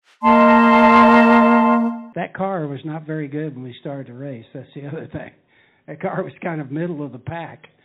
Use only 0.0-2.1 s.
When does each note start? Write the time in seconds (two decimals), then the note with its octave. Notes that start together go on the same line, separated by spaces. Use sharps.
0.23 A#3 D#5 A5 C6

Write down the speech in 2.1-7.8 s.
That car was not very good when we started the race. That's the other thing. That car was kind of middle of the pack